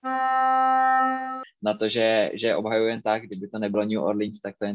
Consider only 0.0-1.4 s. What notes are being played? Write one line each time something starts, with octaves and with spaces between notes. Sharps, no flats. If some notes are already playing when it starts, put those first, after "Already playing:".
C4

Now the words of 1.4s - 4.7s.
na to, že, že obhajuji jen tak, kdyby to nebylo New Orleans, tak to jen